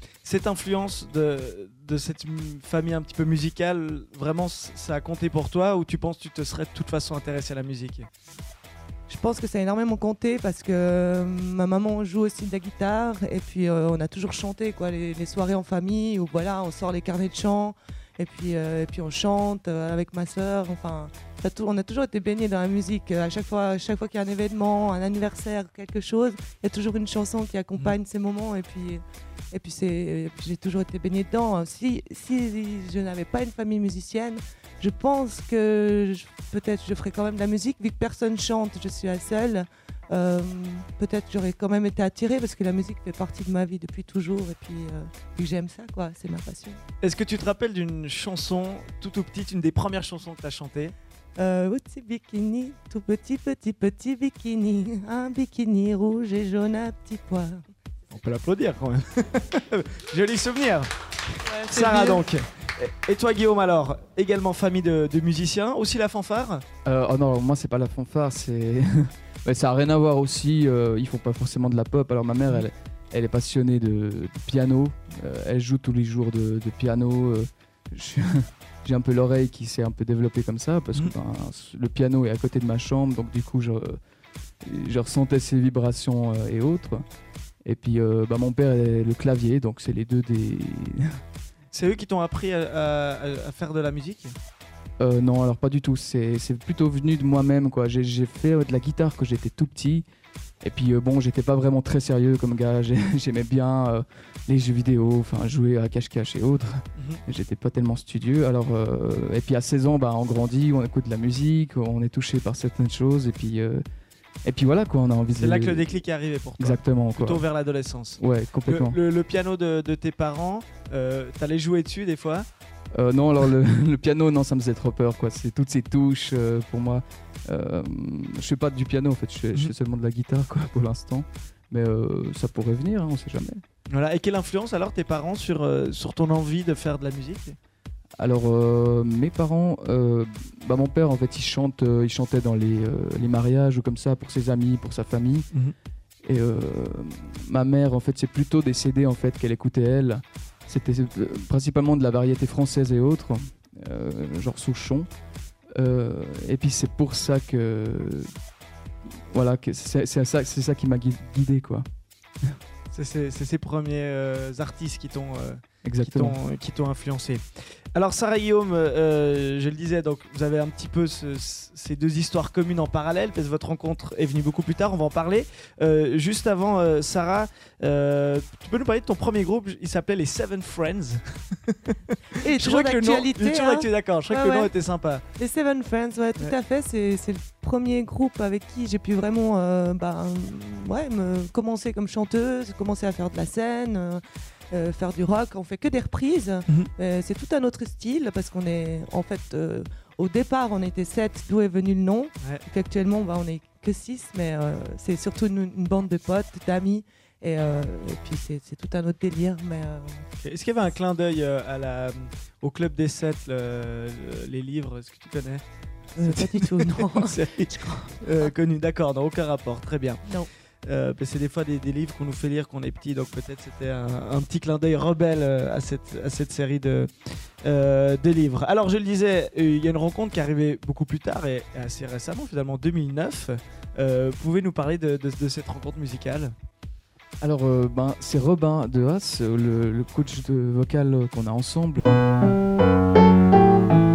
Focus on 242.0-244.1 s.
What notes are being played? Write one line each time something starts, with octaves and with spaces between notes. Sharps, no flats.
B2 B4
G3
F#2 B4
F#3 A4
A2 G4
E3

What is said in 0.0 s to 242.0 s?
Cette influence de, de cette famille un petit peu musicale, vraiment, ça a compté pour toi ou tu penses que tu te serais de toute façon intéressé à la musique? Je pense que ça a énormément compté parce que euh, ma maman joue aussi de la guitare et puis euh, on a toujours chanté quoi, les, soirées en famille où voilà, on sort les carnets de chant et puis, euh, puis on chante avec ma sœur. Enfin, on a toujours été baignés dans la musique. À chaque fois, à chaque fois qu'il y a un événement, un anniversaire, quelque chose, il y a toujours une chanson qui accompagne ces moments et puis, et puis, j'ai toujours été baignée dedans. Si, si je n'avais pas une famille musicienne, je pense que peut-être je ferais quand même de la musique, vu que personne chante, je suis la seule. Euh, peut-être j'aurais quand même été attirée parce que la musique fait partie de ma vie depuis toujours et puis, euh, puis j'aime ça quoi, c'est ma passion. Est-ce que tu te rappelles d'une chanson tout tout petite, une des premières chansons que tu as chantées? Euh, petit bikini, tout petit petit petit bikini, un bikini rouge et jaune à petits pois. On peut l'applaudir quand même. Joli souvenir. Sarah donc. Et- toi Guillaume alors Également famille de, de musiciens, aussi la fanfare? Euh, oh non, moi c'est pas la fanfare, c'est. Ouais, ça a rien à voir aussi. euh, ils font pas forcément de la pop. Alors ma mère, elle, elle est passionnée de, de piano. euh, elle joue tous les jours de, de piano. euh, je- J'ai un peu l'oreille qui s'est un peu développée comme ça parce que Mhm. ben, le piano est à côté de ma chambre, donc du coup je, je ressentais ses vibrations euh, et autres. Et puis euh, bah, mon père est le clavier, donc c'est les deux des. C'est eux qui t'ont appris à, à- à faire de la musique? Euh, non, alors pas du tout. C'est c'est plutôt venu de moi-même. quoi. J'ai j'ai fait euh, de la guitare quand j'étais tout petit. Et puis euh, bon, j'étais pas vraiment très sérieux comme gars. J'ai- J'aimais bien euh, les jeux vidéo, enfin jouer à cache-cache et autres. Mhm. J'étais pas tellement studieux. Alors euh, et puis à 16 ans, bah, on grandit, on écoute de la musique, on est touché par certaines choses. Et puis et puis voilà quoi, on a envie de. C'est là que le déclic est arrivé pour toi. Exactement quoi. Plutôt vers l'adolescence. Ouais, Le, complètement. le- le piano de, de tes parents, t'allais jouer dessus des fois? Non, alors le, le piano, non, ça me faisait trop peur, quoi. C'est toutes ces touches pour moi. Euh, je fais pas du piano, en fait, je fais, je fais Mhm. seulement de la guitare, quoi, pour l'instant. Mais euh, ça pourrait venir, hein, on sait jamais. Voilà. Et quelle influence alors tes parents sur, euh, sur ton envie de faire de la musique? Alors, euh, mes parents, bah, mon père, en fait, il chante, il chantait dans les, les mariages ou comme ça pour ses amis, pour sa famille. Mhm. Et ma mère, en fait, c'est plutôt des CD en fait qu'elle écoutait elle. C'était principalement de la variété française et autres, genre Souchon. Euh, et puis c'est pour ça que voilà c'est ça, c'est ça qui m'a gui- guidé quoi. C'est ces premiers euh, artistes qui t'ont euh, Exactement. qui t'ont influencé. Alors Sarah Guillaume, euh, je le disais, donc vous avez un petit peu ce- ce- ces deux histoires communes en parallèle, parce que votre rencontre est venue beaucoup plus tard, on va en parler. Euh, juste avant, euh, Sarah, euh, tu peux nous parler de ton premier groupe, il s'appelle les Seven Friends. Et Je crois que le nom, hein. d'accord, je crois que le nom était sympa. Les Seven Friends, ouais, tout Ouais. à fait. C'est le premier groupe avec qui j'ai pu vraiment euh, bah, ouais, me commencer comme chanteuse, commencer à faire de la scène, euh, faire du rock. On fait que des reprises. Mhm. Euh, c'est tout un autre style parce qu'on est en fait euh, au départ on était sept, d'où est venu le nom. Ouais. Et puis actuellement bah, on est que six, mais c'est surtout une, une bande de potes, d'amis. Et, euh, et puis c'est tout un autre délire. Mais euh, Est-ce qu'il y avait un clin d'œil à la, au Club des Sept, le- le- les livres, est-ce que tu connais? Euh, pas du tout, non. Connue, d'accord, dans aucun rapport, très bien. Non. Euh, c'est des fois des, des livres qu'on nous fait lire qu'on est petit, donc peut-être c'était un, un petit clin d'œil rebelle euh, à cette, à cette série de, euh, de livres. Alors je le disais, il y a une rencontre qui est arrivée beaucoup plus tard et assez récemment, finalement en 2009. Euh, vous pouvez nous parler de, de- de cette rencontre musicale? Alors euh, ben c'est Robin de Haas, le, le coach de vocal qu'on a ensemble,